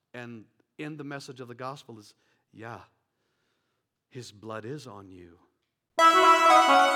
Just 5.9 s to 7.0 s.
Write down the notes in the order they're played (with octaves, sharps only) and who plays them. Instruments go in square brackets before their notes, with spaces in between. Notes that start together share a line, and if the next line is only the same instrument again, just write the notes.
[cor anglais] E4 [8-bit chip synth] E5
[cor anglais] F#4
E4
E4
[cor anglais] D#4 [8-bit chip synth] F#5
[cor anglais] C#4